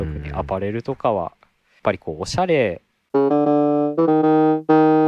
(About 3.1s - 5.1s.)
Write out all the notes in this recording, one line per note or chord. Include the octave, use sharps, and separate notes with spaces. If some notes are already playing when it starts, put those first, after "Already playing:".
C#3
D3
D3
E3
D#3
D#3
D#3